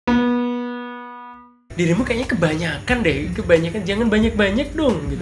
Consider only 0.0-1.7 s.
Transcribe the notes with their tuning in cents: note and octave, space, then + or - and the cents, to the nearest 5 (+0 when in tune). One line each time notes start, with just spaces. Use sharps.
B3 -25